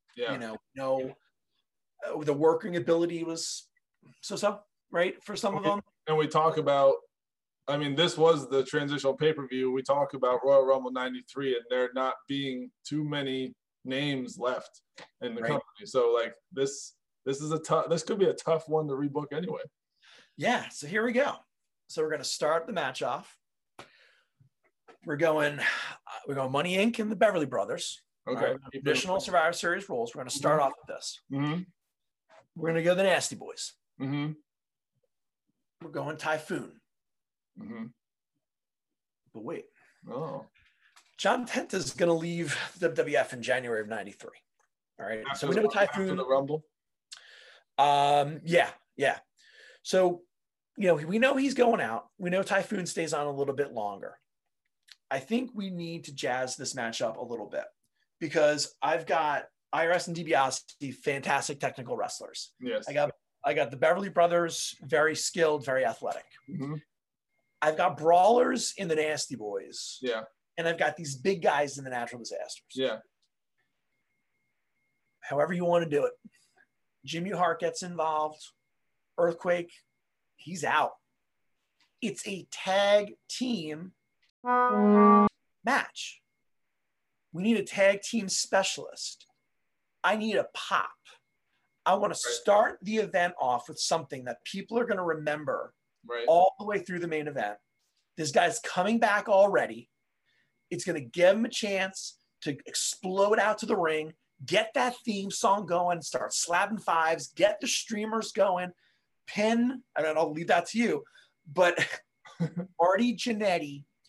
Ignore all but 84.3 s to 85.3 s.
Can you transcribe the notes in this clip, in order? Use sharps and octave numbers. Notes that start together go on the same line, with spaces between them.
B3
G#3
A#3